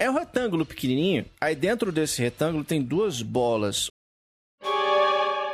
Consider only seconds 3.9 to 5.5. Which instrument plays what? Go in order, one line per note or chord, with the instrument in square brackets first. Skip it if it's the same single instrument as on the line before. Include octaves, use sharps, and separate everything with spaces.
[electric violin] G4 G#4 [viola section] C#5 D5 G#5 [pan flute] C#6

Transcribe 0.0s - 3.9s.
É um retângulo pequenininho. Aí dentro desse retângulo tem duas bolas.